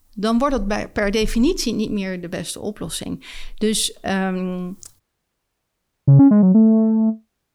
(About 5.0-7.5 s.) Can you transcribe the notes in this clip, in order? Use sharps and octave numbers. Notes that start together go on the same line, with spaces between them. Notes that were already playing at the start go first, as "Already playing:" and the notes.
C#3
C#4
G#3
F#3
A3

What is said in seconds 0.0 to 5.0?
Dan wordt bij, per definitie niet meer de beste oplossing. Dus um,